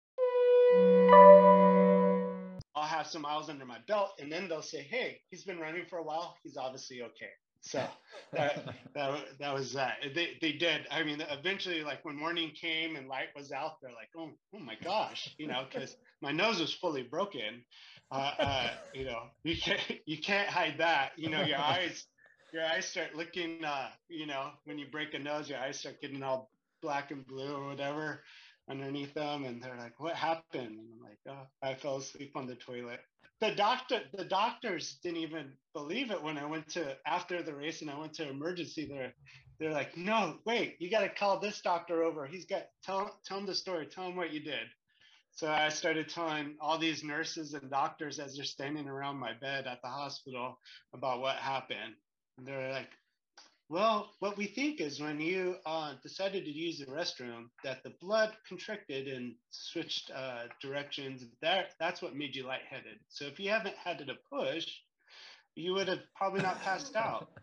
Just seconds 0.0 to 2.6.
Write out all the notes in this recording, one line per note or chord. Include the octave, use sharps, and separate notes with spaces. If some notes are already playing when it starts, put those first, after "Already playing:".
B4
F#3
D5 B5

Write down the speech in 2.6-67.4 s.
I'll have some miles under my belt and then they'll say, hey, he's been running for a while. He's obviously okay. So that, that, that was that. They, they did. I mean, eventually, like when morning came and light was out, they're like, oh, oh my gosh, you know, because my nose was fully broken. Uh, uh, you know, you can't you can't hide that. You know, your eyes your eyes start looking. Uh, you know, when you break a nose, your eyes start getting all black and blue or whatever underneath them and they're like what happened? And i'm like oh i fell asleep on the toilet. The doctor the doctors didn't even believe it when i went to after the race and i went to emergency they're they're like no wait you got to call this doctor over. He's got tell tell him the story. Tell him what you did. So i started telling all these nurses and doctors as they're standing around my bed at the hospital about what happened. And they're like well, what we think is when you uh, decided to use the restroom, that the blood constricted and switched uh, directions. That that's what made you lightheaded. So if you haven't had to push, you would have probably not passed out.